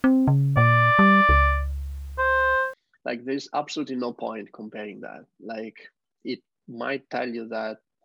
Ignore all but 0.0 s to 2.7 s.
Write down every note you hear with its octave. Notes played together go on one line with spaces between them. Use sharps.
C4
C#3
A#2 D5
G3
C#2
C5